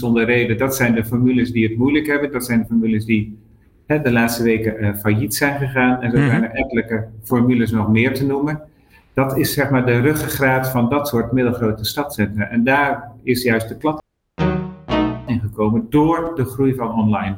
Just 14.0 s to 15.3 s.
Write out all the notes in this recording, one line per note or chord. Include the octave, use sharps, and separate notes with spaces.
D#2 D#3 F#3
B1 B2 A3 D#4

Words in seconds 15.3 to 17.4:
in gekomen door de groei van online.